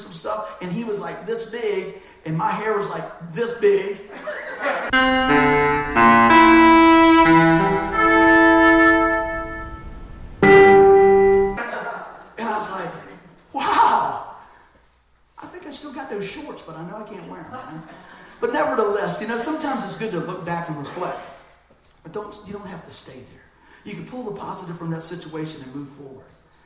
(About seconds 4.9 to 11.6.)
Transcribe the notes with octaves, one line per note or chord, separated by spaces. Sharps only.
C4
D3
A#2
E4
E3
G3
E4 A4
G3 B6